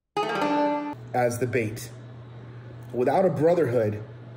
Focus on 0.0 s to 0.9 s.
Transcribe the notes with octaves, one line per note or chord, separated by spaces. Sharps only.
G#4
A3
A#3
G3
D4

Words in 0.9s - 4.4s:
as the bait. Without a brotherhood,